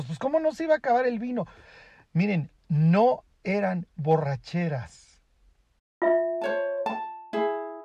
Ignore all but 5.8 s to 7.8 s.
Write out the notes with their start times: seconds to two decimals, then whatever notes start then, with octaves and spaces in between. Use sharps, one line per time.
6.02 F4 E5
6.41 C5 C#5 A5
6.86 A5
7.33 E4 G#4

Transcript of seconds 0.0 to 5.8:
Pues cómo no se iba a acabar el vino. Miren, no eran borracheras.